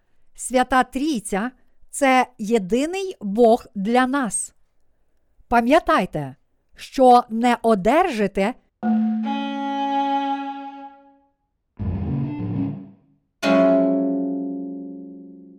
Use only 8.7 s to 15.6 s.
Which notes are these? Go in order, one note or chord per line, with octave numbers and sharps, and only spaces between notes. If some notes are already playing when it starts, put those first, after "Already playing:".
A3
C#4
C2 F2 G#2
E2 D#3 G3
A#2 C#3 A#3
D4
A2 F3
D3 G3 A3 C#4
F3 F#3 G#3 C#4 E4 F4